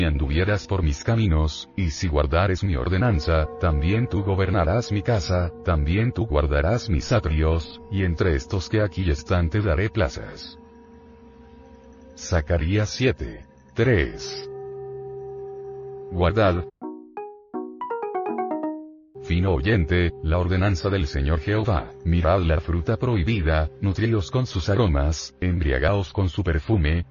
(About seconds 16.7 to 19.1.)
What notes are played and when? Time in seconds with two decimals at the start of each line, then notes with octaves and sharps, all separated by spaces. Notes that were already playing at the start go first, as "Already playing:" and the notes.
16.82 B3 D#4 F#4
17.17 G#4 G#5
17.54 B3 D#4 F#4
17.81 B5
17.90 A#4 A#5
18.02 G#4 G#5
18.15 F#4 F#5
18.26 A#3 E4 G#4 G#5
18.38 F#4 F#5
18.51 D#4 D#5
18.63 D#4 D#5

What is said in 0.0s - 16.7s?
anduvieras por mis caminos, y si guardares mi ordenanza, también tú gobernarás mi casa, también tú guardarás mis atrios, y entre estos que aquí están te daré plazas. Zacarías 7. 3. Guardad,